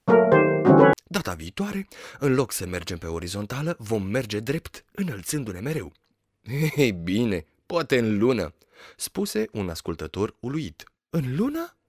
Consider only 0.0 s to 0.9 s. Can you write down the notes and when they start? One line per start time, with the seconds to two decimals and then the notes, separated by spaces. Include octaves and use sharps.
0.08 F#3 A3 A#3 A#4
0.32 D#3 G4 C5
0.65 D3 E3 G3 C4 C#4 F#4
0.78 C#4 A4 B4 C#5